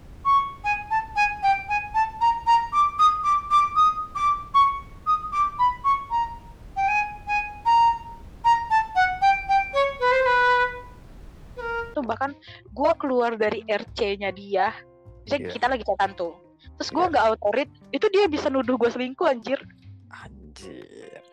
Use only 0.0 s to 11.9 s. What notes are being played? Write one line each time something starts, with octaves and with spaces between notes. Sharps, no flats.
C#6
G#5
A5
G#5
G5
G#5
A5
A#5
A#5
D6
D#6
D6
D6
D#6
D6
C#6
D#6
D6
B5
C#6
A#5
G5
G#5
G#5
A#5
A#5
A5
F#5
G5
G5
C#5
B4
C5
C5
B4
B4
A#4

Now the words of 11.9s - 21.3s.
tuh bahkan gua keluar dari RC-nya dia Misalnya Iya. kita lagi chatan tuh terus gua nggak autorit itu dia bisa nuduh gua selingkuh anjir anjir.